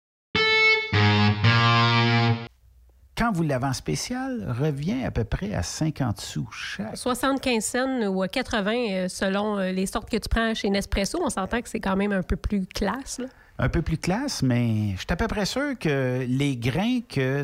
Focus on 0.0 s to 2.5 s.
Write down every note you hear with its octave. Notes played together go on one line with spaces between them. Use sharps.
A4
G#2
A#2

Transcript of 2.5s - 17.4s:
quand vous l'avez en spécial, revient à peu près à 50 sous chaque. 75 cents ou à 80 euh, selon euh, les sortes que tu prends chez Nespresso. On s'entend que c'est quand même un peu plus classe. là. Un peu plus classe, mais je suis à peu près sûr que les grains que